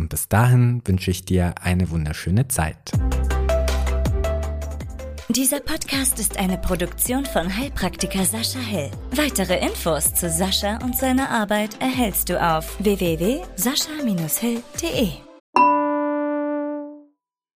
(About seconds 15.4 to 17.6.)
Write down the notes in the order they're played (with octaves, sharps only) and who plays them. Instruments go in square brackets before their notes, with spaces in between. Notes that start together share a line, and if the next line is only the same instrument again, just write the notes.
[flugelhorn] D4 [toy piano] B5